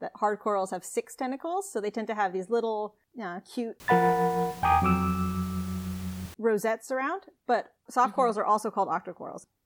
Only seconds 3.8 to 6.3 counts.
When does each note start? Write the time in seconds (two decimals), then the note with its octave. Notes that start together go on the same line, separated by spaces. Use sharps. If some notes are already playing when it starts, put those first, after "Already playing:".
3.88 F3 A#4 F#5 B5 A6
4.63 E2 G5 G#5 A#5 D6 D#6
4.82 F2 F#3 D6 E6